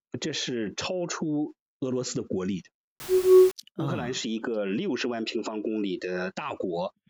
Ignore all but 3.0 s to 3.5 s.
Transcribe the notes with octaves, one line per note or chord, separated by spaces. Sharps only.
F#4